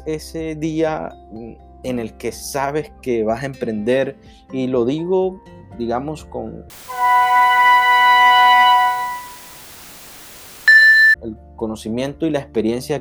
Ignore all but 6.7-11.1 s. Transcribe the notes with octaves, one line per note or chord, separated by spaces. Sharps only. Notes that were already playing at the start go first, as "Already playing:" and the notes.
B4 F#5 B5
A6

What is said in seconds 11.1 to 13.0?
el conocimiento y la experiencia